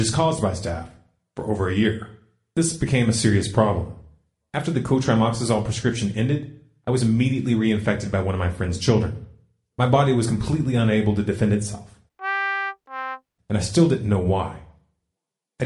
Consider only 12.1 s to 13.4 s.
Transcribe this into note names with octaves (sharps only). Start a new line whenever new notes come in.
G4
C4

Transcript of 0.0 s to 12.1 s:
is caused by staph, for over a year. This became a serious problem. After the cotrimoxazole prescription ended, I was immediately reinfected by one of my friend's children. My body was completely unable to defend itself,